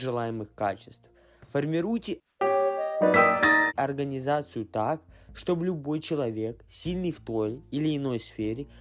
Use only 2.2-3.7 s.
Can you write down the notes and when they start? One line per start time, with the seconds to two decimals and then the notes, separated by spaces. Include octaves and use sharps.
2.41 G4 C#5
2.77 D#5
3.01 F#3 D#4 B4 D5
3.14 A#3 G5 D#6 E6 B6
3.43 D#4 D#6 A6 A#6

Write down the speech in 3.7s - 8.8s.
организацию так, чтобы любой человек, сильный в той или иной сфере,